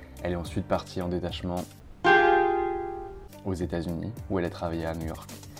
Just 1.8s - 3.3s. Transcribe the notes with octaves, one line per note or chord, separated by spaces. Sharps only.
F4 G4 G#4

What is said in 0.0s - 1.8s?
Elle est ensuite partie en détachement